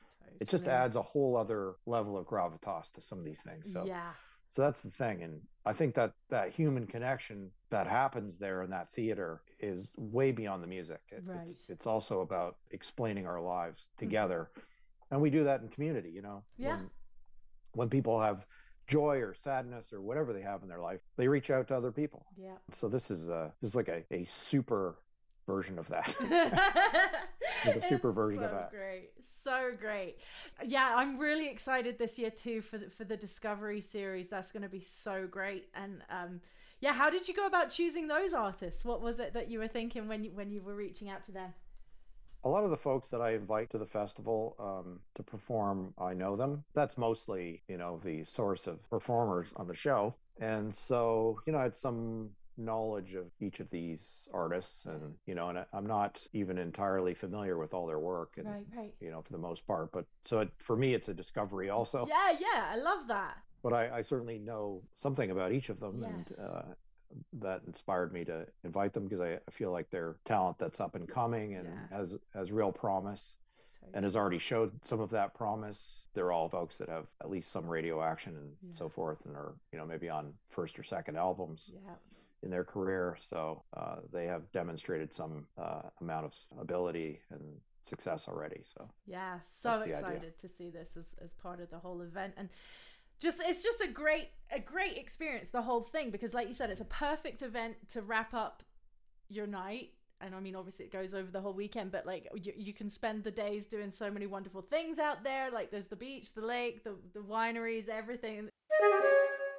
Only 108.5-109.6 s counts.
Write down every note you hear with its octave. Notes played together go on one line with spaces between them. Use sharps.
D#5
G#4
G4
C#5